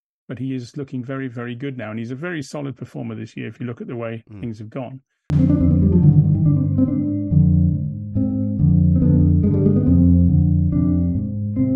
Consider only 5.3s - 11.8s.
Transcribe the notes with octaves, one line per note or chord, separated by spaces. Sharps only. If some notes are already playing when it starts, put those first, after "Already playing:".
Already playing: F2 D3
C4
D4
F2 D3 C4
B3
G3
F3
G2 D3 D#3
D3
D#3
D#3
G2 D3 D4
C4
C4
G#2 D4
F2 D3
G#2
G#2 C4
F2 D3
C4
F2 D3 B3
G2 D3 G#3
G3
G#3
B3
F2 C3 C4
F2 D3
F2 C3 D4
G#2
C3 C4